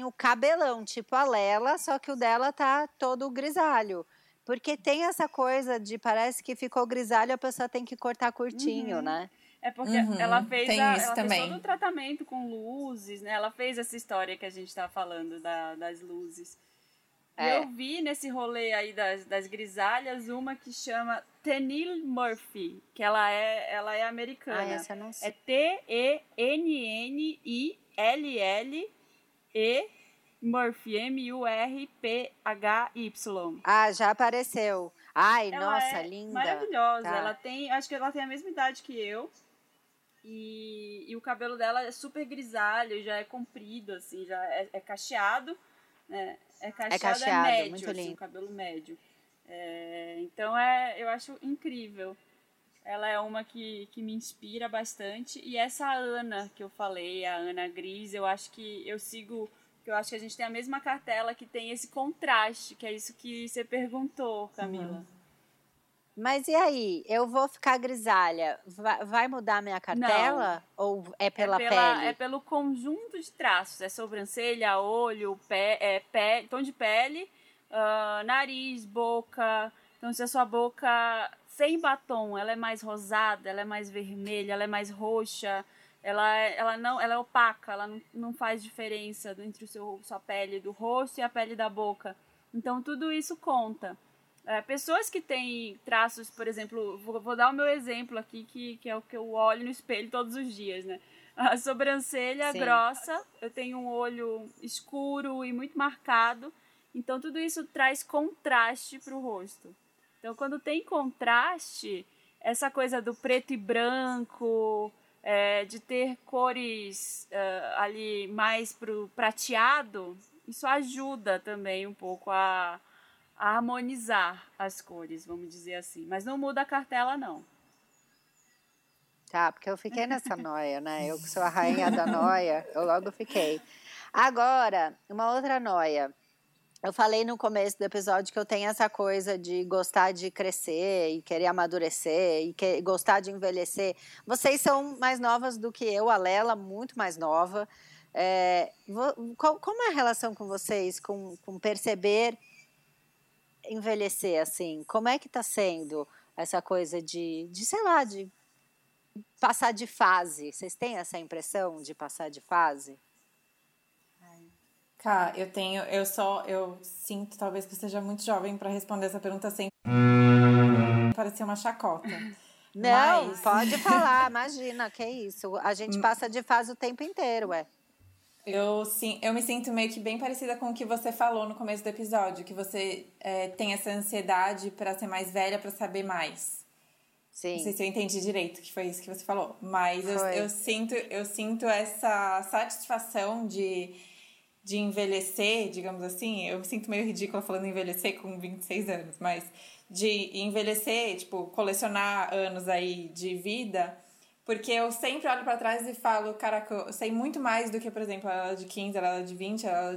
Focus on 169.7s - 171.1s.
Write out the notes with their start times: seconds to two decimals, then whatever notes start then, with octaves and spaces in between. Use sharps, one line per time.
169.87 B2
170.72 A#2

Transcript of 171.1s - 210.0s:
parecer uma chacota. Não, Mas- pode falar, imagina, que isso. A gente passa de fase o tempo inteiro, ué. Eu, sim, eu me sinto meio que bem parecida com o que você falou no começo do episódio, que você é, tem essa ansiedade pra ser mais velha, pra saber mais. Sim. Não sei se eu entendi direito que foi isso que você falou, mas eu, eu sinto eu sinto essa satisfação de, de envelhecer, digamos assim. Eu me sinto meio ridícula falando envelhecer com 26 anos, mas de envelhecer, tipo, colecionar anos aí de vida, porque eu sempre olho pra trás e falo, caraca, eu sei muito mais do que, por exemplo, ela de 15, ela de 20, ela